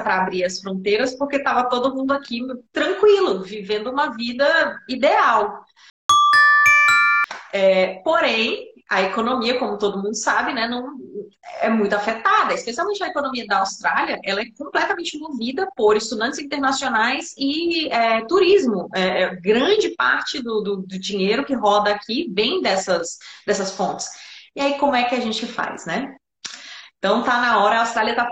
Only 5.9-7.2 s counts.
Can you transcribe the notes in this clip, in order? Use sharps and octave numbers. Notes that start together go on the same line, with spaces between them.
D6
A6
D7
F6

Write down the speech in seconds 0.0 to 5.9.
para abrir as fronteiras, porque estava todo mundo aqui tranquilo, vivendo uma vida ideal.